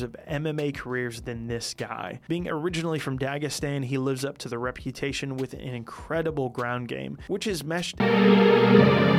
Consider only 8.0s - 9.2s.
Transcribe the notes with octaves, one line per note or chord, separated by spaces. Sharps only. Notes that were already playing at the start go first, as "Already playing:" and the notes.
Already playing: B2 G3 A#3 A4 A#4
G#4
A4
F#2 C#3 F3 G#3 D5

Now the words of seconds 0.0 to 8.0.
of MMA careers than this guy. Being originally from Dagestan, he lives up to the reputation with an incredible ground game, which has meshed